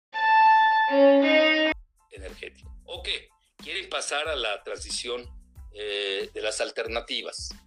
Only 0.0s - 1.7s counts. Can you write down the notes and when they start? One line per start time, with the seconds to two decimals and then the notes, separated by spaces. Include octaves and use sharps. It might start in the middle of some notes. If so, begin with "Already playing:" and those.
0.13 A5
0.87 C#4
1.22 D#4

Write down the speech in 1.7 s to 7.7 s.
energética. ¿O qué? quieren pasar a la transición eh, de las alternativas.